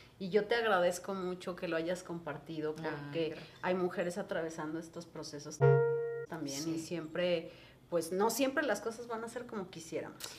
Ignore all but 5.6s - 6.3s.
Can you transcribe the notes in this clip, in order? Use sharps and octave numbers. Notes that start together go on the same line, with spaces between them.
C#3 A#4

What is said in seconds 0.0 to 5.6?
Y yo te agradezco mucho que lo hayas compartido porque hay mujeres atravesando estos procesos